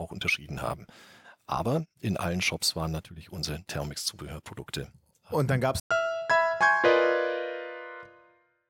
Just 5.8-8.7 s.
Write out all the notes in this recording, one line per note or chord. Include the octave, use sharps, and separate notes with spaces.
E5 F6
E5 B5 G#6
G#5 C6 C#6 G6 G#6
F4 A#4 B4 D5 D#5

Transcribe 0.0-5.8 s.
auch unterschieden haben. Aber in allen Shops waren natürlich unsere Thermix-Zubehörprodukte. Und dann gab es